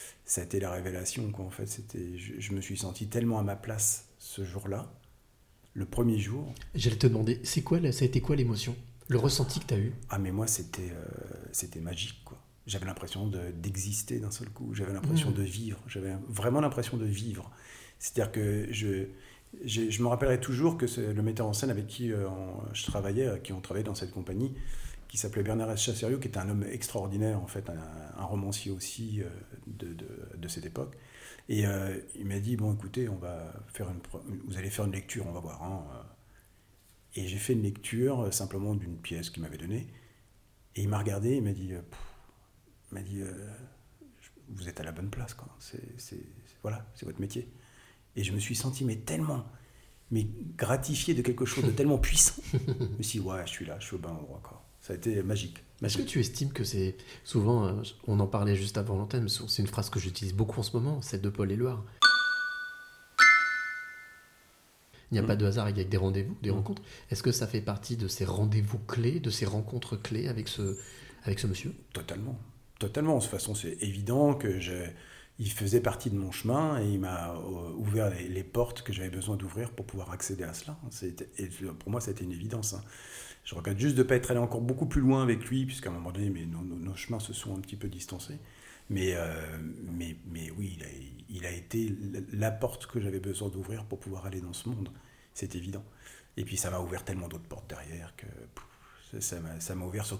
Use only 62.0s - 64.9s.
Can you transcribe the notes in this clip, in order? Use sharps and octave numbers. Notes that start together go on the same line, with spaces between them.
D6 F#6
E6 F#6 A6 C7